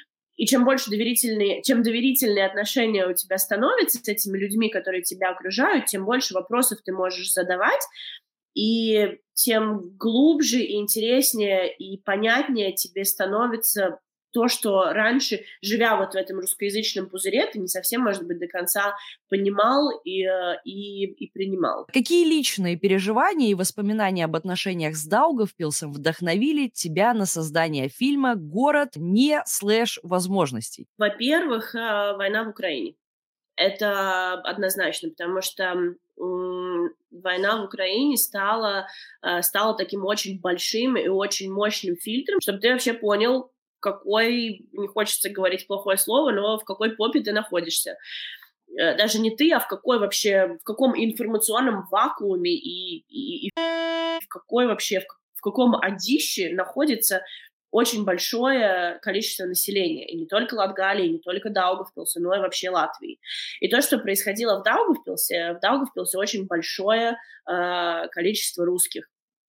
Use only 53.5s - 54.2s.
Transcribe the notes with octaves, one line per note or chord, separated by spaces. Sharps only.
E4